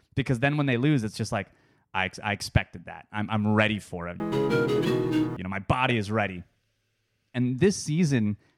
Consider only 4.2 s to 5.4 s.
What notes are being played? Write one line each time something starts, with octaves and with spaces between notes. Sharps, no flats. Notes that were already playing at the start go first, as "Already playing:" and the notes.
Already playing: E3 G#3
C#3 E3 G#4
B2 D#3 A#4
G#4
E3
E4
B2 D#3 F#4
D#4